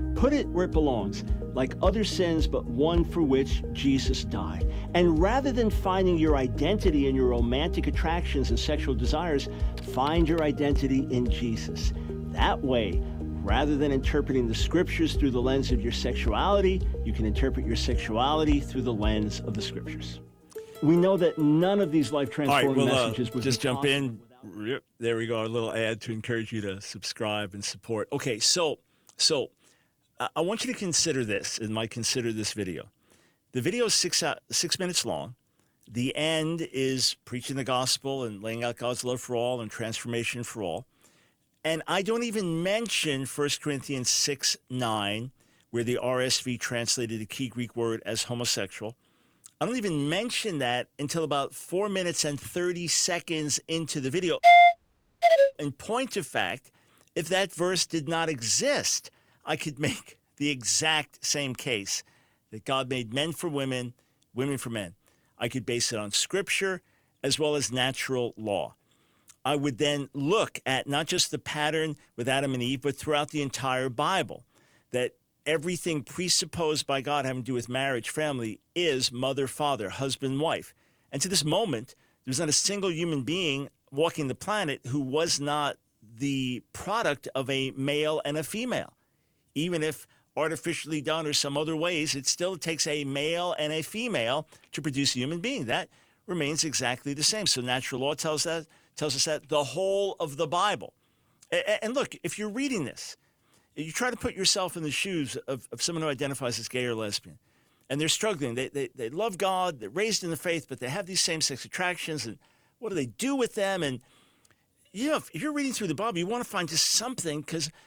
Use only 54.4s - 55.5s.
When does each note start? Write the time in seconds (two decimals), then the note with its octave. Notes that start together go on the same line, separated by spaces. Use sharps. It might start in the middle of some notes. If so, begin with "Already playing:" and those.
54.44 F5
55.23 F5
55.29 E5
55.37 C#5